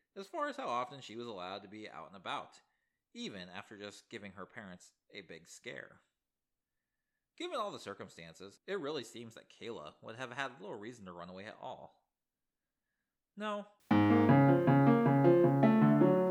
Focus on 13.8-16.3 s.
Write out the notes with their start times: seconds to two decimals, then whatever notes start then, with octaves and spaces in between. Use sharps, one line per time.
13.91 G#2
14.10 A#3
14.29 C#3
14.48 F3
14.67 C#3
14.87 A#3
15.06 C#3
15.24 F3
15.44 C#3
15.63 A3
15.81 D3
16.01 F#3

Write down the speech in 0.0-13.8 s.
as far as how often she was allowed to be out and about, even after just giving her parents a big scare. Given all the circumstances, it really seems that Kayla would have had little reason to run away at all. No,